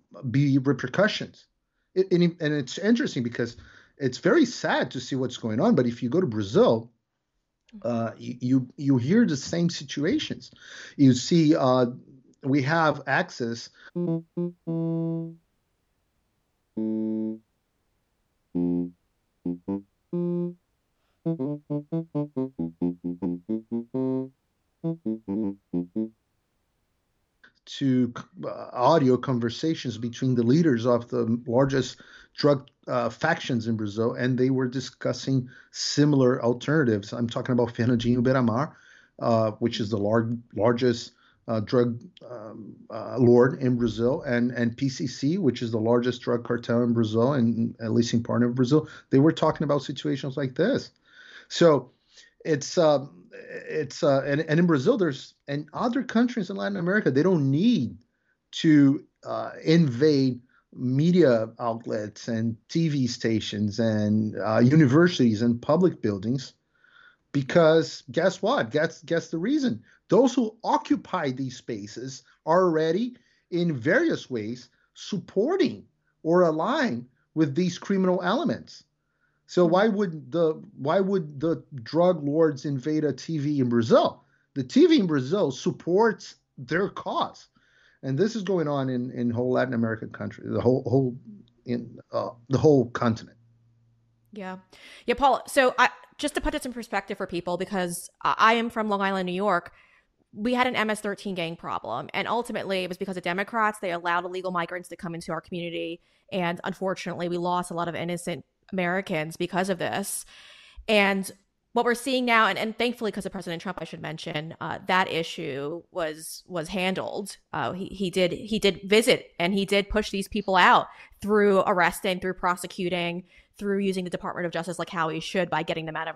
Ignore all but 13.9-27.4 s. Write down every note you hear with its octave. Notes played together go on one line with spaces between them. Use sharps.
F3
E3
F3
E3
A2
F2
F2
G2
F3
E3
C3
D3
D3
E3
D3
C3
E2
F2
F2
G2
F2
A2
A#2
C3
E3
A2
G2
A2
G2
F2
A2